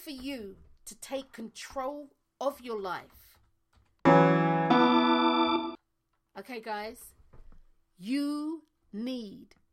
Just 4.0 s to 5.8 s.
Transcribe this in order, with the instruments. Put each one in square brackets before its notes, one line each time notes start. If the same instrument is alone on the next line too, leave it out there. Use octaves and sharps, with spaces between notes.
[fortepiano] E3 F#3 [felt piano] C#4 C#5 B5
[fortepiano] B3 [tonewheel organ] E4 A5 D6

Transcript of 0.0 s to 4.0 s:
for you to take control of your life,